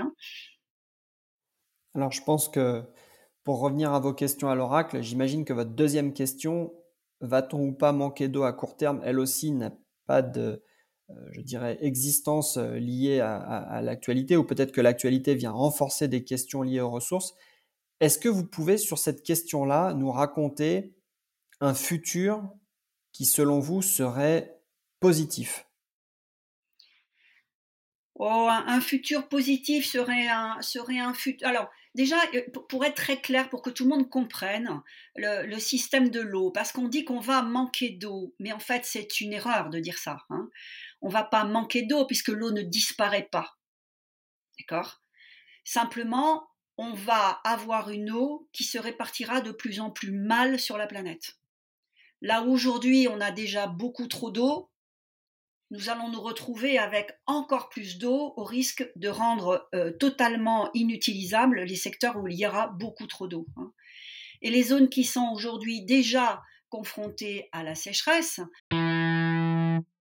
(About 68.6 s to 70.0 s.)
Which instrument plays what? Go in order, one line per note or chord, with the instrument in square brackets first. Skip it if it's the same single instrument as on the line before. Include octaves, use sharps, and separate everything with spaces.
[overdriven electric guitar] E3